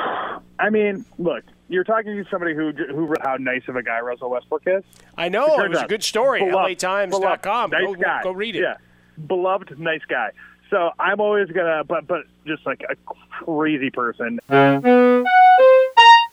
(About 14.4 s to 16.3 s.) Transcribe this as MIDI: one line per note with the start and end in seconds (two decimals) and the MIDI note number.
14.51 14.73 49
14.85 15.18 59
15.26 15.54 78
15.59 15.84 72
15.97 16.18 82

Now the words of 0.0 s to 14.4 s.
I mean, look, you're talking to somebody who who how nice of a guy Russell Westbrook is. I know. It was a good story. LATimes.com. beloved, Go, guy. go read it. Yeah, beloved, nice guy. So I'm always gonna, but but just like a crazy person